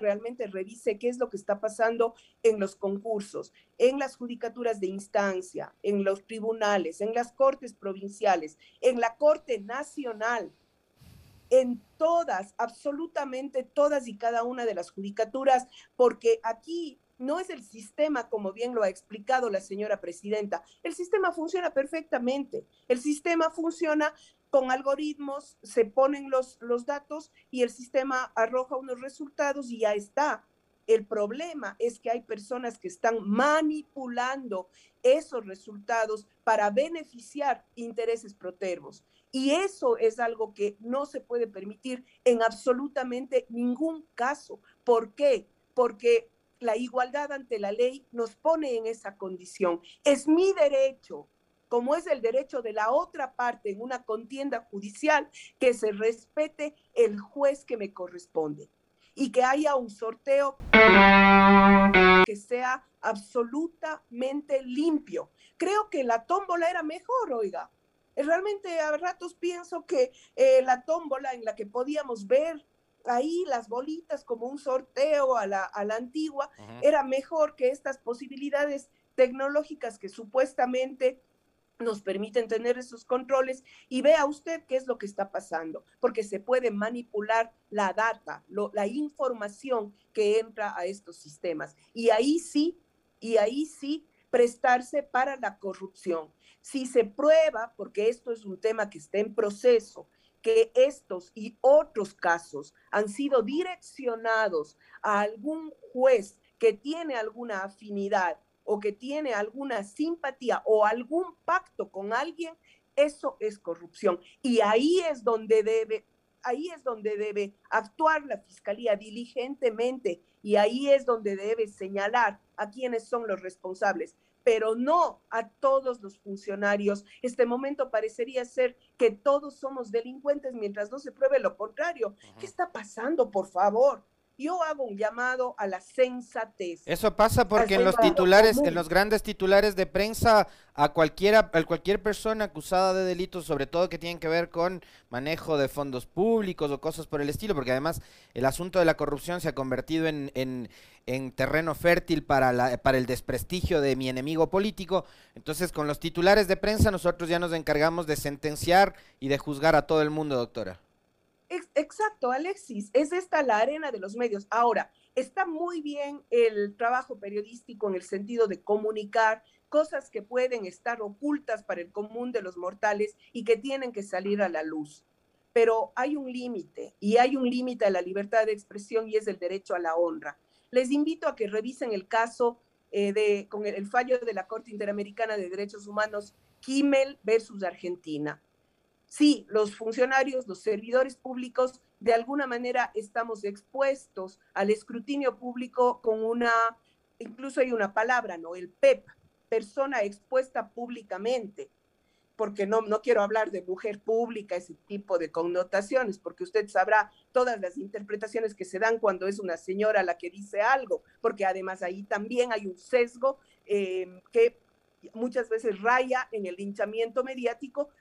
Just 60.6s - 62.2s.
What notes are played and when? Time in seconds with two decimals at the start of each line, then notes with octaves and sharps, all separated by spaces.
60.74 A3
60.87 F#3
60.94 G3
61.95 F#3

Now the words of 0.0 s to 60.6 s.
realmente revise qué es lo que está pasando en los concursos, en las judicaturas de instancia, en los tribunales, en las cortes provinciales, en la Corte Nacional, en todas, absolutamente todas y cada una de las judicaturas, porque aquí no es el sistema, como bien lo ha explicado la señora presidenta. El sistema funciona perfectamente. El sistema funciona con algoritmos, se ponen los, los datos y el sistema arroja unos resultados y ya está. El problema es que hay personas que están manipulando esos resultados para beneficiar intereses protervos. Y eso es algo que no se puede permitir en absolutamente ningún caso. ¿Por qué? Porque la igualdad ante la ley nos pone en esa condición. Es mi derecho, como es el derecho de la otra parte en una contienda judicial, que se respete el juez que me corresponde y que haya un sorteo